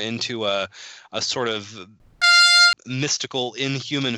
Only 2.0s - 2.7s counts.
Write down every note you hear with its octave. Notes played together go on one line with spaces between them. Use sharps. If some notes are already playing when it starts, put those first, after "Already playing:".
F5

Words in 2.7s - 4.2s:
mystical, inhuman